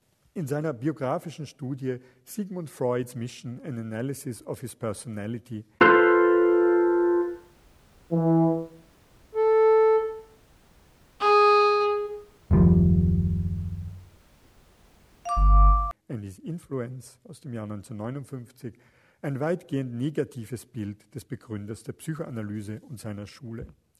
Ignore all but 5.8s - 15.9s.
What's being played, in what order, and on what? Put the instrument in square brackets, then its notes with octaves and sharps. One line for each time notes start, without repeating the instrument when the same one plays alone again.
[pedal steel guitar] F4 A4 B4 C5 C6
[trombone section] E3
[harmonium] A4
[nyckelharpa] G#4
[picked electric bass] F#1 D#2 F3 G3
[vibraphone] F5 D6
[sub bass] G1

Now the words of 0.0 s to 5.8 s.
In seiner biografischen Studie Sigmund Freud's Mission, an Analysis of His Personality